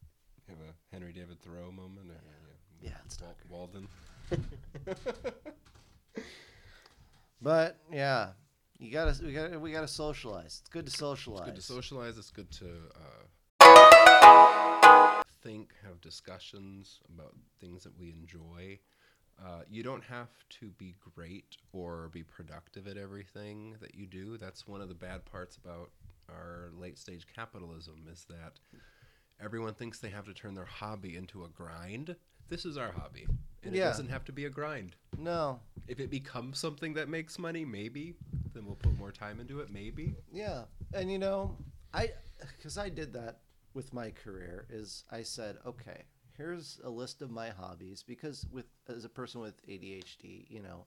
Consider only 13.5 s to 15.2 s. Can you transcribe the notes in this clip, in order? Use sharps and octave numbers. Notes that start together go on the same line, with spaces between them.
E3 G#3 B3 C#5
D#5
E5
F#5
E3 G#3 B3
D#3 G#3 B3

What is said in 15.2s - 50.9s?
think, have discussions about things that we enjoy. Uh, you don't have to be great or be productive at everything that you do. That's one of the bad parts about our late stage capitalism is that everyone thinks they have to turn their hobby into a grind. This is our hobby, and it doesn't have to be a grind. No, If it becomes something that makes money, maybe then we'll put more time into it. Maybe. yeah, and you know, I because I did that with my career is I said, okay, here's a list of my hobbies because with as a person with ADHD, you know,